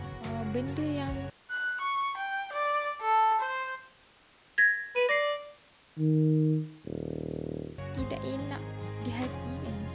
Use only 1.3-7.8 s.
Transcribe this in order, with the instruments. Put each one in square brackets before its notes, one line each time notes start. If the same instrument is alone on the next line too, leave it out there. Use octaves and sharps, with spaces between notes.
[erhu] F#6
C#6
G5
D5
A4
C5
[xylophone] G#6 A#6 B6
[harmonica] B4 [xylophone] D#7
[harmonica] D5 [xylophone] A#6 C7
[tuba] D#3
D#1